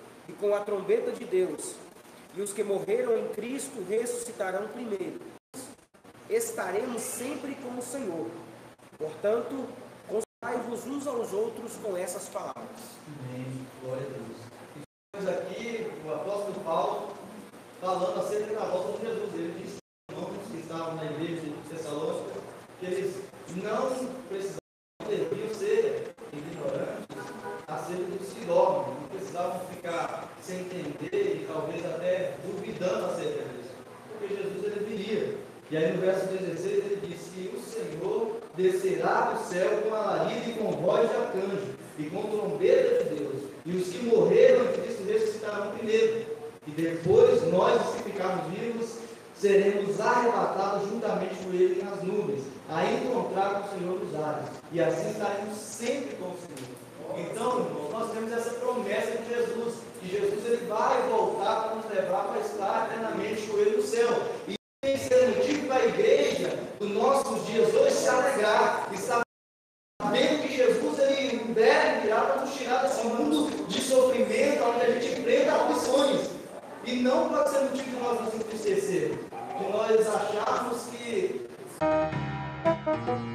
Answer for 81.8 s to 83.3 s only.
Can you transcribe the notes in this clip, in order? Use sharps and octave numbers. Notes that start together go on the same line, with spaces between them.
D#2 D#3 D#4
D#2 D#3
D#2 D#3
C#2 C#3
C#2 C#3 E4
D#4
A#2
A#2 B3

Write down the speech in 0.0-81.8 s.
e com a trombeta de Deus. E os que morreram em Cristo ressuscitarão primeiro. Estaremos sempre com o Senhor. Portanto, consolai-vos uns aos outros com essas palavras. Amém. Glória a Deus. Estamos aqui o apóstolo Paulo falando acerca da volta de Jesus. Ele disse aos irmãos que estavam na igreja de Tessalônica que eles não precisavam deviam ser ignorantes acerca do Silogo, não precisavam ficar sem entender e talvez até duvidando acerca disso, porque Jesus ele viria. E aí no verso 16 ele diz que o Senhor descerá do céu com alarido e com voz de arcanjo, e com trombeta de Deus. E os que morreram em Cristo ressuscitarão primeiro. E depois nós, os que ficarmos vivos, seremos arrebatados juntamente com Ele nas nuvens, a encontrar com o Senhor nos ares. E assim estaremos sempre com o Senhor. Então, irmãos, nós temos essa promessa de Jesus, que Jesus ele vai voltar para nos levar para estar eternamente com Ele no céu. E tem que ser motivo para a igreja, nos nossos dias hoje, se alegrar e sabendo que Jesus ele deve virar para nos tirar desse mundo de sofrimento, onde a gente enfrenta aflições. E não pode ser motivo de nós nos entristecermos, de nós acharmos que